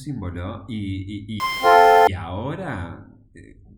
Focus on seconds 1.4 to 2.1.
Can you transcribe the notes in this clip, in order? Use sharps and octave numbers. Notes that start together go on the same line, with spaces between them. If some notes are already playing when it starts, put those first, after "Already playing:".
Already playing: C6
C4 F4 A4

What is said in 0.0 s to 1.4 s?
símbolo y, y-